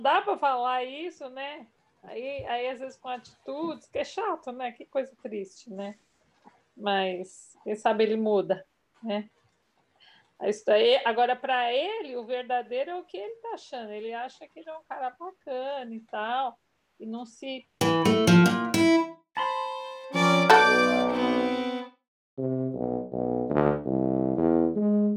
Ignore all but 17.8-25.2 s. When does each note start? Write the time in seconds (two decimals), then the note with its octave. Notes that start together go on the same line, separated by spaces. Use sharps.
17.81 E3
18.05 A3
18.27 F3
18.46 A#2
18.74 E4
19.37 C5 A5 B5 C6
20.13 F3 C4 C#4 A#4 D5
20.50 B1 F#4 A4 D5 D6 G6
21.09 B3 C4
22.38 C3
22.75 B1
23.12 B1
23.50 D2
23.86 C2
24.37 E2
24.76 G#3